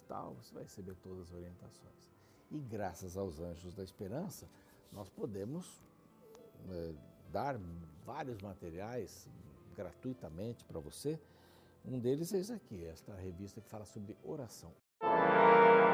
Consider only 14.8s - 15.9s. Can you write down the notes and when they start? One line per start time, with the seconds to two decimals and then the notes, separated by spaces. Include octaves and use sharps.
15.02 F2 C#3 E3 G3 A#3 A4
15.36 A#4